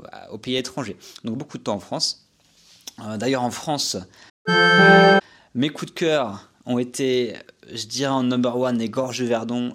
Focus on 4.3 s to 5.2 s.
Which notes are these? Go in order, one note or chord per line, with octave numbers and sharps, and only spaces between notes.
F3 A4 G6
F3 G3